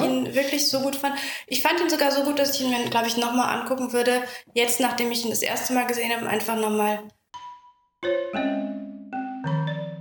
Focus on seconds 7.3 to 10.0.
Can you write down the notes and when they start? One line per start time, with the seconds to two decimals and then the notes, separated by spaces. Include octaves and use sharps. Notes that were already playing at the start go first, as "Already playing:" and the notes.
7.34 B5
8.03 F4 C5 C#5
8.33 G#3 C4 C#4 D#5
9.13 C4
9.44 D#3 F3 B5
9.67 D5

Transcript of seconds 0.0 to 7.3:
ich ihn wirklich so gut fand. Ich fand ihn sogar so gut, dass ich ihn mir, glaube ich, nochmal angucken würde. Jetzt, nachdem ich ihn das erste Mal gesehen habe, einfach nochmal